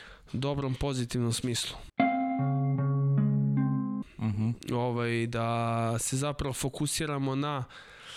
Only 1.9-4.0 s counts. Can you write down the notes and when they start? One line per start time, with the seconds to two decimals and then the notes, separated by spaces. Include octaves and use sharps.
2.00 C4 F5
2.39 C#3
2.78 C#3
3.18 G#3
3.57 C4